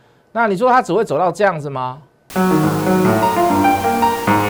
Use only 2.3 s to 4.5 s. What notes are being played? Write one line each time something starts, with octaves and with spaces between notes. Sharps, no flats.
F#3
D#3
G#2
F#3
A2
A#5
F4
G2
G5
A#3
A#5
G#2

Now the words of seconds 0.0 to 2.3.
那你说它只会走到这样子吗？